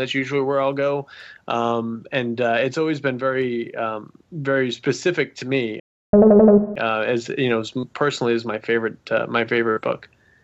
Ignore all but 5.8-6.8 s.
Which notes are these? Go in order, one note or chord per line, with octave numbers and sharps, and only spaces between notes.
G#3
A3
G#3
A3
G#3